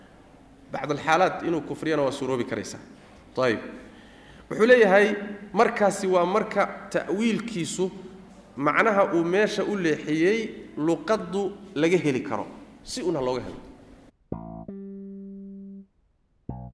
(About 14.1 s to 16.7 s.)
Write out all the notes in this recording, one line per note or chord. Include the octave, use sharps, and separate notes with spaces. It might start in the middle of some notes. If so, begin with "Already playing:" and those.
A1
G3
B1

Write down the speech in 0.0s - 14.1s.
bacd alxaalaat inuu kufriyana waa suuroobi karaysaa ayib wuxuu leeyahay markaasi waa marka ta'wiilkiisu macnaha uu meesha u leexiyey luqaddu laga heli karo. Si una looga helo